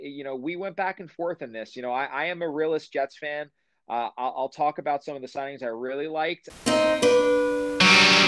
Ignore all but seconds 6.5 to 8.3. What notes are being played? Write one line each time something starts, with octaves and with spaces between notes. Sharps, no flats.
C4 D#4
D4 B4
F#3 G3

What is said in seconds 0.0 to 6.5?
You know, we went back and forth in this. You know, I, I am a realist Jets fan. Uh, I'll, I'll, talk about some of the signings I really liked.